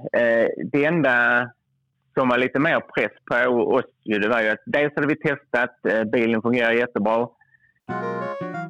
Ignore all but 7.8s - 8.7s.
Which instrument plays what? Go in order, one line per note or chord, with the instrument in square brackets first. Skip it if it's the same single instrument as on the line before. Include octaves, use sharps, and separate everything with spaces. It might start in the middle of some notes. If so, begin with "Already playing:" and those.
[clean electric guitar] B2 F#3 [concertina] G#3 F4 [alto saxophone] F#5
[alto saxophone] A#4
C#5
[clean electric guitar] F3 D4 [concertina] F#4
[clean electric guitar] E3 F#3 [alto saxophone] F5